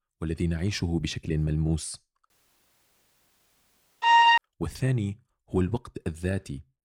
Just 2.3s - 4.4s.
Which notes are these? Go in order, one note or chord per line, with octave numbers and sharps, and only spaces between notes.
A#5